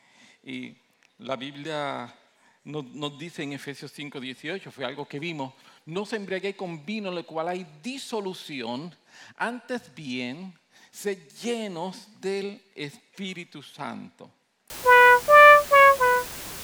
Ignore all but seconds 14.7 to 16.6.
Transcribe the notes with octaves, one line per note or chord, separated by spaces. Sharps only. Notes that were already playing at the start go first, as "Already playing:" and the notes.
B4
D5
C#5
B4